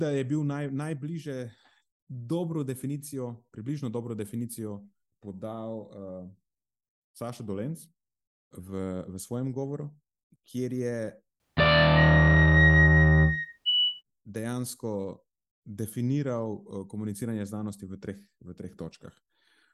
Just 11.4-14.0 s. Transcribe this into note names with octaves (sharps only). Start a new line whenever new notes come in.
D#2 D5 A6
A#6
F#7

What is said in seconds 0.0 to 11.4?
da je bil naj, najbližje dobro definicijo, približno dobro definicijo podal uh, Saša Dolenc v, v svojem govoru, kjer je